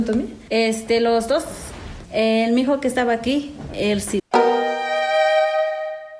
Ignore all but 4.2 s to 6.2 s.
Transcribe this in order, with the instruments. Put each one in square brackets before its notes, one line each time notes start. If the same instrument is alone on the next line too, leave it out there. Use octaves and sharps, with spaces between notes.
[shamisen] B3 A#4 [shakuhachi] D#5 [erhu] G5